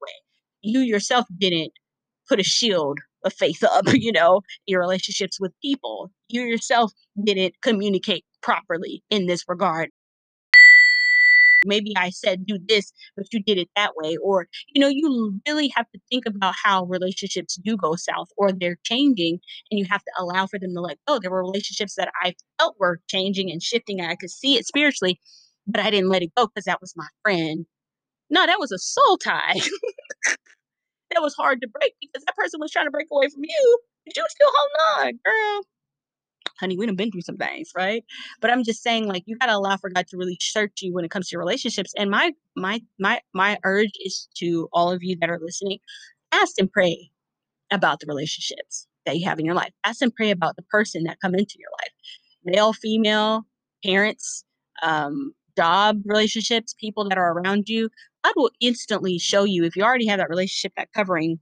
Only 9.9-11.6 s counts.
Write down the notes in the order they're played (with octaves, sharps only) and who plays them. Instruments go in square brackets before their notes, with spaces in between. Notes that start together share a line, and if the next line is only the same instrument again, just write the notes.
[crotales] B6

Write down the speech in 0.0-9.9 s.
way. You yourself didn't put a shield of faith up, you know, your relationships with people. You yourself didn't communicate properly in this regard.